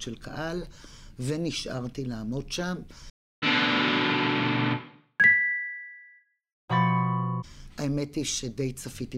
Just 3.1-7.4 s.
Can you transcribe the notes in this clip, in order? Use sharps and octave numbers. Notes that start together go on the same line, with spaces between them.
B2 D3
G#6 B6
B2 F3 B5 C#6 A6